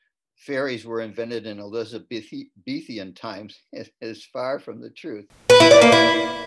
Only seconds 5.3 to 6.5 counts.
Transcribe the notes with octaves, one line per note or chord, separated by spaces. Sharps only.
B4
E4
D5
A#3
E4